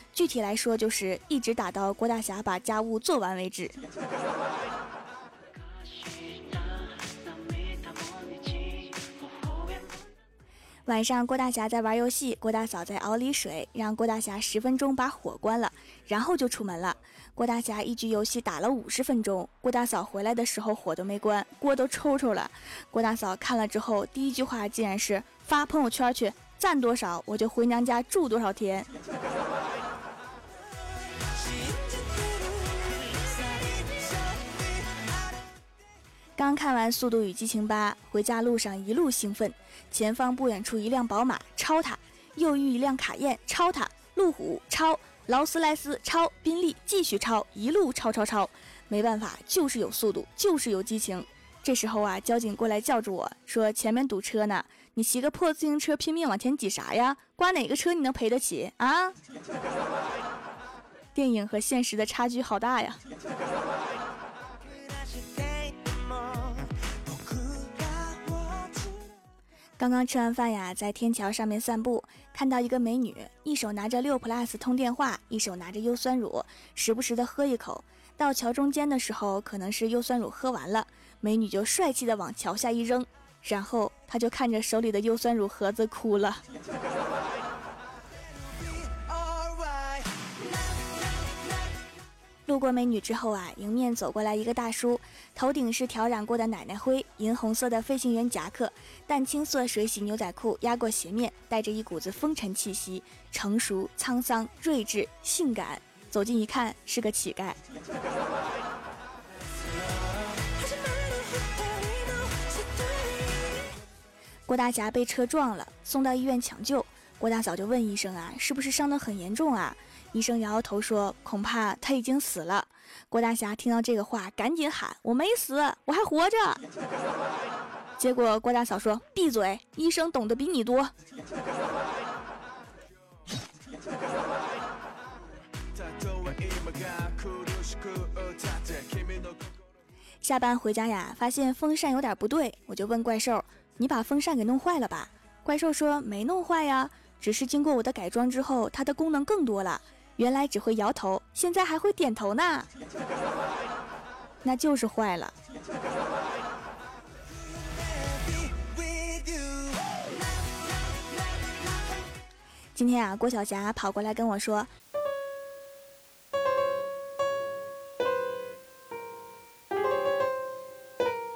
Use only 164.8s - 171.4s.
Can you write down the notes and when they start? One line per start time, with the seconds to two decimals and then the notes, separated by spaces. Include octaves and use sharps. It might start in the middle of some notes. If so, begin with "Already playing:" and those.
164.94 D5
165.05 C#5
166.33 C#5
166.45 C5
166.57 C#5
167.19 C#5
168.00 B4
168.05 C5
168.91 A#4
169.71 G4
169.76 G#4
169.84 C5
169.91 C#5
170.05 C#5
170.20 C5
171.00 B4
171.05 A#4